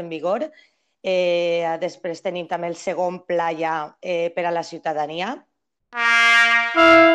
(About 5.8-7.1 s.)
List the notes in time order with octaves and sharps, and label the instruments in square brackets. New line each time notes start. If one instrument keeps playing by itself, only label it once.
[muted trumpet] A#3
[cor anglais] E4 [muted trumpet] F5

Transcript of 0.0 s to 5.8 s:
en vigor. Eh, després tenim també el segon pla ja eh, per a la ciutadania.